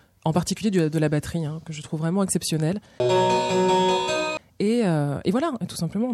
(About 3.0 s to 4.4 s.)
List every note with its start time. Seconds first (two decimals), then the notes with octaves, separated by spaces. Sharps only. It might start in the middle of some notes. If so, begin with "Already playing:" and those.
Already playing: B2
3.09 F#3
3.30 B3
3.49 F#3
3.69 F#3
3.88 B3
4.08 D#4